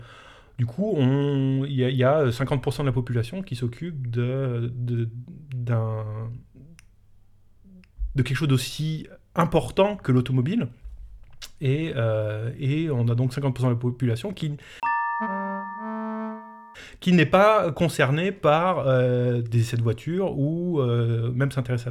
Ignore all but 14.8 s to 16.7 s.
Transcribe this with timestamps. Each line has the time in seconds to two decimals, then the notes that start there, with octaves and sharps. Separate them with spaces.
14.83 A#5 D6 A6
15.21 A3
15.27 G3
15.74 A3